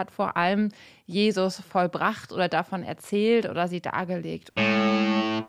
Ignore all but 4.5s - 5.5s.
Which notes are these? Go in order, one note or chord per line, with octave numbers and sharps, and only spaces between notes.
A2 G#3 A4 C#5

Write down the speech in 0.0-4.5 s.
hat vor allem Jesus vollbracht oder davon erzählt oder sie dargelegt.